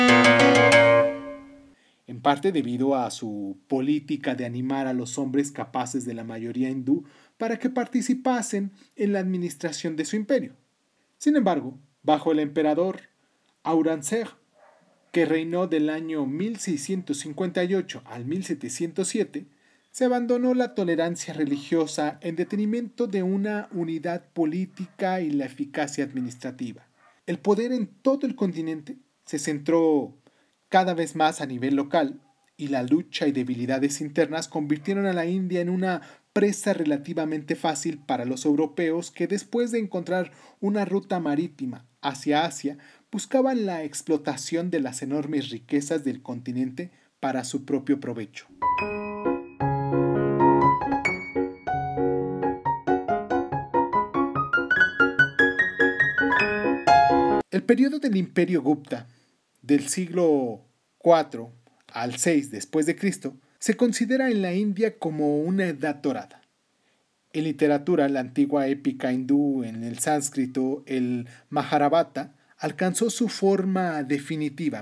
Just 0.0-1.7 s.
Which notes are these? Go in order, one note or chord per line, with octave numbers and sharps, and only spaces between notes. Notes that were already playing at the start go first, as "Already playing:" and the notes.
Already playing: B3
A#2
A#2
B3 C#4
A#2
A#2